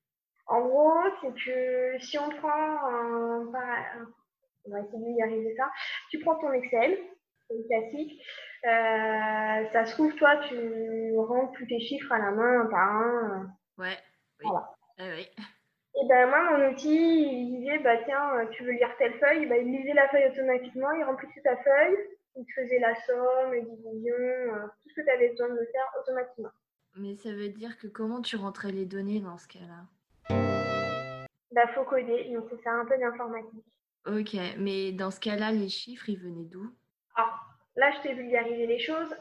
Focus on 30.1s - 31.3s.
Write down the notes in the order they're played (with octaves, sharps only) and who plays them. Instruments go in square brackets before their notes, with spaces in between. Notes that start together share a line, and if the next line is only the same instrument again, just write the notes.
[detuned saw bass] G2 [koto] C3 [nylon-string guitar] A#3 D#4 [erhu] E5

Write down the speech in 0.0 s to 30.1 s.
En gros, c'est que si on prend un, on va essayer d'y arriver ça, tu prends ton Excel, c'est classique. Euh, ça se trouve, toi, tu rentres tous tes chiffres à la main, un par un. Ouais. Oui. Voilà. oui. Et ben moi, mon outil, il disait, bah tiens, tu veux lire telle feuille, bah, il lisait la feuille automatiquement, il remplissait ta feuille, il te faisait la somme, les divisions, euh, tout ce que tu avais besoin de faire automatiquement. Mais ça veut dire que comment tu rentrais les données dans ce cas-là?